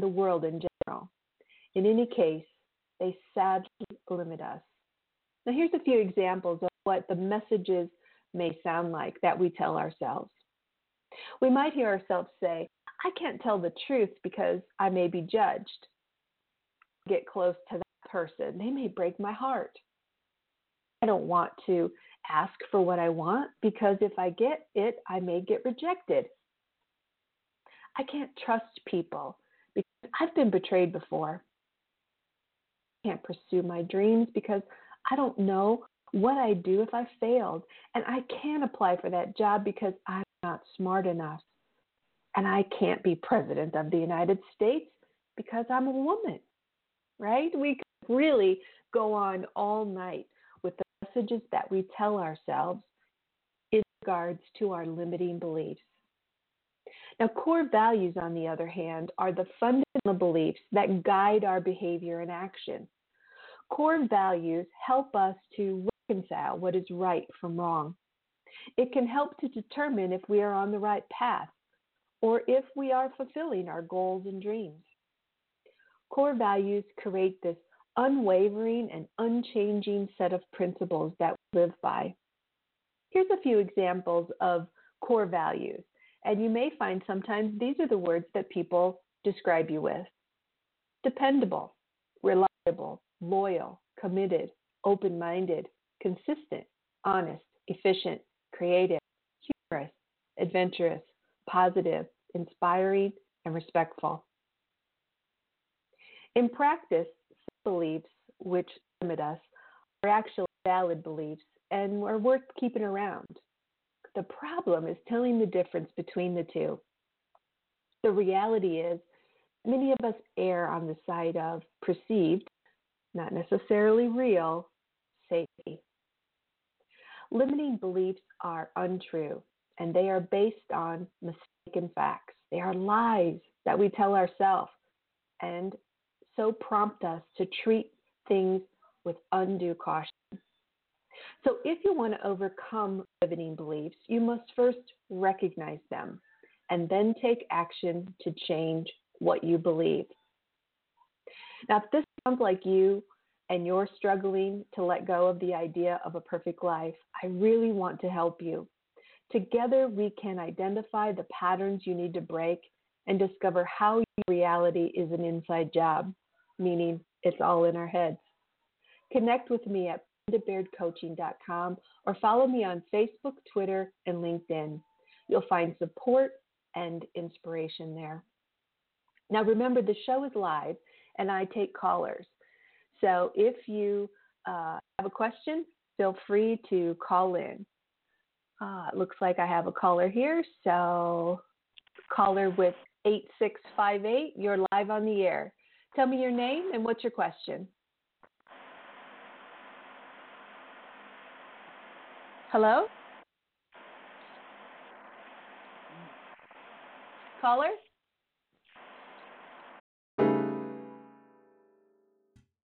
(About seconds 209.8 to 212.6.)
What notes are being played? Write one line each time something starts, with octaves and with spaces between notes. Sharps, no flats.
C#3 G3 A3 D#4 G#4 B4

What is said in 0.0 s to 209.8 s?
the world in general. In any case, they sadly limit us. Now, here's a few examples of what the messages may sound like that we tell ourselves. We might hear ourselves say, I can't tell the truth because I may be judged. Get close to that person, they may break my heart. I don't want to ask for what I want because if I get it, I may get rejected. I can't trust people because I've been betrayed before. I can't pursue my dreams because I don't know what I do if I failed. And I can't apply for that job because I'm not smart enough. And I can't be president of the United States because I'm a woman. right? We could really go on all night with the messages that we tell ourselves in regards to our limiting beliefs. Now, core values, on the other hand, are the fundamental beliefs that guide our behavior and action. Core values help us to reconcile what is right from wrong. It can help to determine if we are on the right path or if we are fulfilling our goals and dreams. Core values create this unwavering and unchanging set of principles that we live by. Here's a few examples of core values, and you may find sometimes these are the words that people describe you with dependable, reliable, loyal, committed, open minded, consistent, honest, efficient, creative, humorous, adventurous, positive, inspiring, and respectful. In practice, beliefs which limit us are actually valid beliefs and are worth keeping around. The problem is telling the difference between the two. The reality is, many of us err on the side of perceived, not necessarily real, safety. Limiting beliefs are untrue and they are based on mistaken facts. They are lies that we tell ourselves and so prompt us to treat things with undue caution. So, if you want to overcome limiting beliefs, you must first recognize them and then take action to change what you believe. Now, if this sounds like you and you're struggling to let go of the idea of a perfect life, I really want to help you. Together, we can identify the patterns you need to break and discover how reality is an inside job, meaning it's all in our heads. Connect with me at brendabairdcoaching.com or follow me on Facebook, Twitter, and LinkedIn. You'll find support and inspiration there. Now, remember, the show is live and I take callers. So if you uh, have a question, feel free to call in. Uh, it looks like I have a caller here. So, caller with 8658, you're live on the air. Tell me your name and what's your question? Hello? Caller?